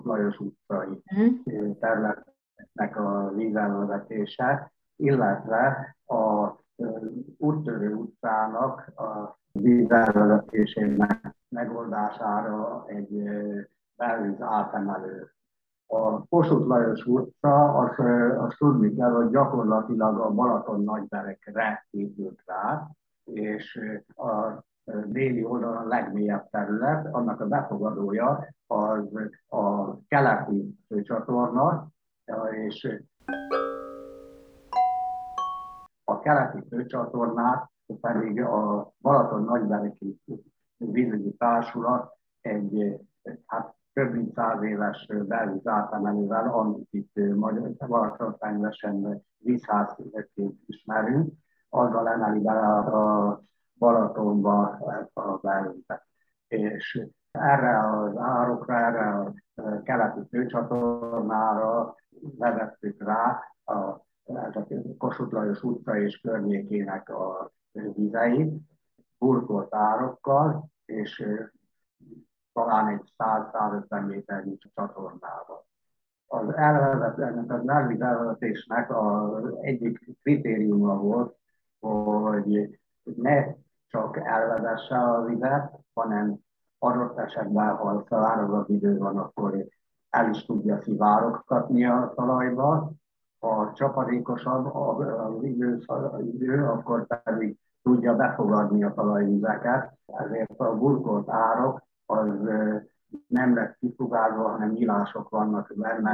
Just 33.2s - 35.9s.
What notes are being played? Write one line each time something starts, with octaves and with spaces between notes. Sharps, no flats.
C#4 D5
G#4 A#4 C5 D5 D#6
F#5 B5
C#6